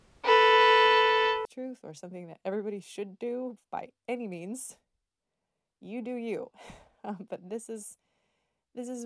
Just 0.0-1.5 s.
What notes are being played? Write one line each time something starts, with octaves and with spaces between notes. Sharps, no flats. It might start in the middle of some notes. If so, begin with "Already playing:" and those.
A4 B4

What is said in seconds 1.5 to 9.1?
truth or something that everybody should do by any means. You do you. Um, but this is this is